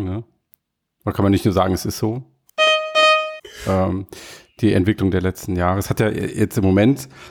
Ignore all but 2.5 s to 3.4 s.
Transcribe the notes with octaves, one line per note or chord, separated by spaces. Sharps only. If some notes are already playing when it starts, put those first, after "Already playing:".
D#5
D#5